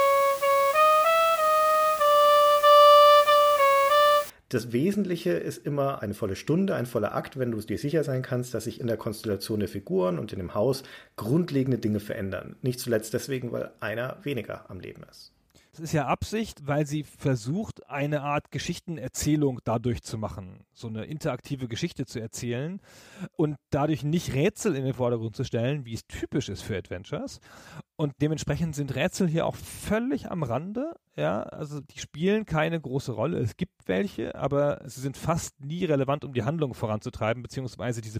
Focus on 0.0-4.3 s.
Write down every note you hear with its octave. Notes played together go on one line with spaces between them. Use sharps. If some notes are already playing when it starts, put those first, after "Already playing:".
Already playing: C#5
C#5
D#5
E5
D#5
D5
D5
D5
C#5
D5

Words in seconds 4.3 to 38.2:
Das Wesentliche ist immer eine volle Stunde, ein voller Akt, wenn du dir sicher sein kannst, dass sich in der Konstellation der Figuren und in dem Haus grundlegende Dinge verändern. Nicht zuletzt deswegen, weil einer weniger am Leben ist. Das ist ja Absicht, weil sie versucht, eine Art Geschichtenerzählung dadurch zu machen, so eine interaktive Geschichte zu erzählen und dadurch nicht Rätsel in den Vordergrund zu stellen, wie es typisch ist für Adventures. Und dementsprechend sind Rätsel hier auch völlig am Rande. Ja, also die spielen keine große Rolle. Es gibt welche, aber sie sind fast nie relevant, um die Handlung voranzutreiben, beziehungsweise diese